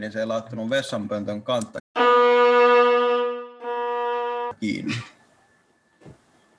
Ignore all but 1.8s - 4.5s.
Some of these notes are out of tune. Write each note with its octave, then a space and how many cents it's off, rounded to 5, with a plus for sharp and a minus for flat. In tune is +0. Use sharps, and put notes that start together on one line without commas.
B3 -30
B3 -45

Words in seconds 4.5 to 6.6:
kiinni.